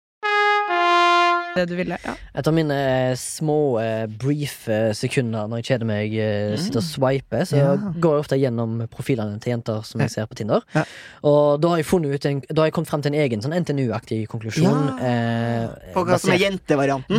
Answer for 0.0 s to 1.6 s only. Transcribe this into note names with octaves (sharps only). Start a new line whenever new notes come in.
G#4
F4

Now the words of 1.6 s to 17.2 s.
det du ville. Ja. Etter mine eh, små, eh, brief eh, sekunder når jeg kjeder meg, eh, sitter og swiper, så. Ja. går jeg ofte gjennom profilene til jenter som jeg ser på Tinder. Ja. Og da har jeg funnet ut en, Da har jeg kommet frem til en egen sånn NTNU-aktig konklusjon. eh, På hva som er jentevarianten.